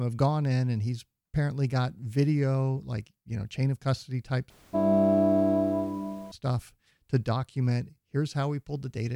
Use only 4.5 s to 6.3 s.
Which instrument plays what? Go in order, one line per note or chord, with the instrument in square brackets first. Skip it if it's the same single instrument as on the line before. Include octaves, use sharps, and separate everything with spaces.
[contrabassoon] G2 [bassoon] E4